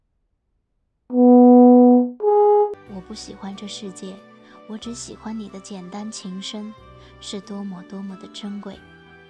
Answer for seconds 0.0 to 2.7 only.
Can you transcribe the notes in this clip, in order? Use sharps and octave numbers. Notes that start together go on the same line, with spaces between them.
B3
G#4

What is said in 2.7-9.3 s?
我不喜欢这世界，我只喜欢你的简单情深，是多么多么的珍贵。